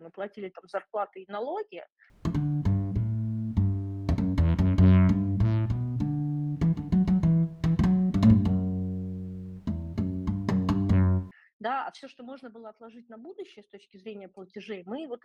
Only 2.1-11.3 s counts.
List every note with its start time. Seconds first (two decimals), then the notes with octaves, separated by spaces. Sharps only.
2.25 E3
2.35 D3
2.65 G2
2.96 A2
3.57 G2
4.09 E2
4.18 F#2
4.38 E2
4.59 F#2
4.78 F#2
5.09 G2
5.40 A2
5.70 B2
6.00 D3
6.61 E3
6.77 D3
6.92 F#3
7.07 F#3
7.23 E3
7.64 E3
7.79 E3
7.84 F#3
8.14 G2
8.23 A2
8.30 G2
8.45 F#2
9.67 E2
9.98 F#2
10.27 G2
10.49 F#2
10.69 G2
10.89 F#2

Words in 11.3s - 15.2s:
да, а все, что можно было отложить на будущее с точки зрения платежей, мы вот